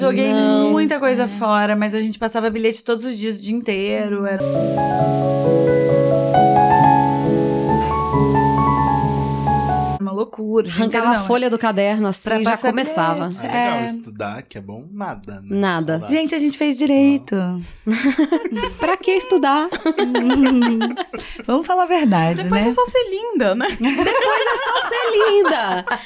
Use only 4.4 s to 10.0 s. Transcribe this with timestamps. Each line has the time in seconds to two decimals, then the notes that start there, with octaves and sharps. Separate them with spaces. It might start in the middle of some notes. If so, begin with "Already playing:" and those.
Already playing: C#3 C#5 D5
4.55 E3 G#3 E5
4.77 G#5
4.91 F#5
4.99 C#3 E5
5.22 C#5
5.44 E3 G#3 B4
5.67 B4
5.89 C#3 C#5
6.11 E5
6.34 E3 G#3 F#5
6.56 G#5
6.70 A5
6.79 C#3 G#5
7.24 E3 G#3
7.68 D2 A5
7.91 C#6
8.13 C#3 G#3 B5
8.35 A5
8.58 D2 C#6
8.67 B5
8.77 A5
8.87 G#5
9.02 C#3 G#3
9.18 A5
9.47 D2 G#5
9.69 F#5